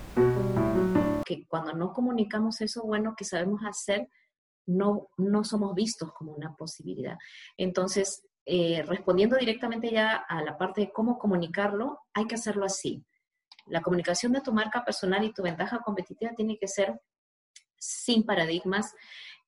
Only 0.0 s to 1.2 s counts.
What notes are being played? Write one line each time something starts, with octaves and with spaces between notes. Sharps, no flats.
B2 F#4
G3
A2 E4
F#3
A2 D4